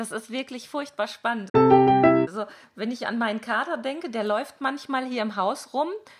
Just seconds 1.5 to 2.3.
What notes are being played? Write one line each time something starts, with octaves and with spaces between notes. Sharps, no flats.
C3 A4 A5
G4 G5
G3 G4 G5
E4 E5